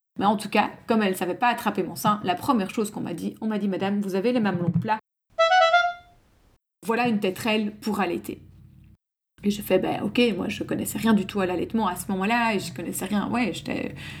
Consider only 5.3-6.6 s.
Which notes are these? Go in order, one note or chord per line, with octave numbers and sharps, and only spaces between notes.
E5
F#5
E5
F5